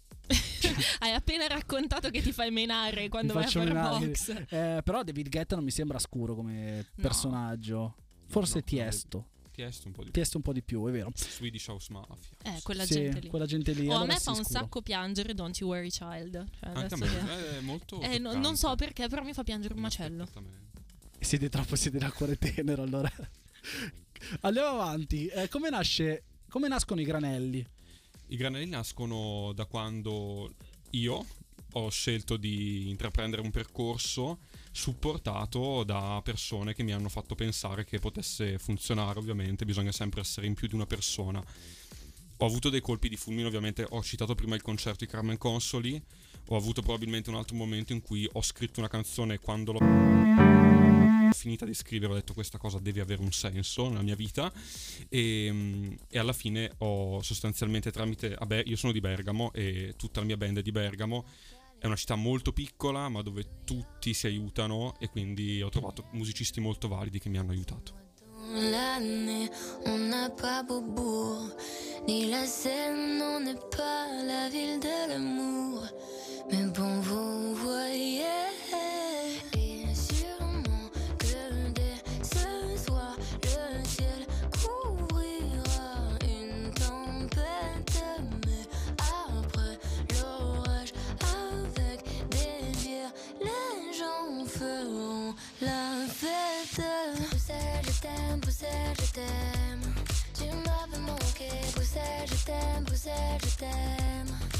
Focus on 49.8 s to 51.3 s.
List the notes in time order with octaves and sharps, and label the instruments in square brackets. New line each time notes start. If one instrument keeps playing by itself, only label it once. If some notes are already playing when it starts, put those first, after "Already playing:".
Already playing: [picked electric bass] G1 F#2 C#3 E3 [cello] A3
[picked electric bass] F#2 D3 G3